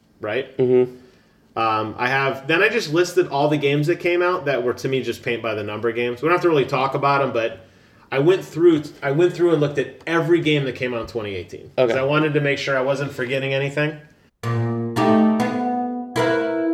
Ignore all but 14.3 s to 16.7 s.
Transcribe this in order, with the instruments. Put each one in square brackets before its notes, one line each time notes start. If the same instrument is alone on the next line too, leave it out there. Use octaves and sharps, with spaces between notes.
[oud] A#2
A3 D#4 G4
B3
E4 A#4 B4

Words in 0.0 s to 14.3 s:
right? Mm-hmm. Um, I have then I just listed all the games that came out that were to me just paint by the number games. We don't have to really talk about them, but I went through I went through and looked at every game that came out in 2018 because Okay. I wanted to make sure I wasn't forgetting anything.